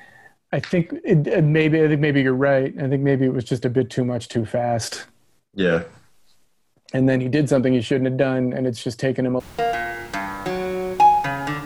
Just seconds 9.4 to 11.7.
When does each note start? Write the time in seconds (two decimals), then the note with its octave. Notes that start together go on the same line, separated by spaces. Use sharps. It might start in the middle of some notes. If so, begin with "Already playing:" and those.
9.58 A#3
9.73 A#2
10.13 G2
10.46 F#3
11.00 G#5
11.24 C#3
11.47 D3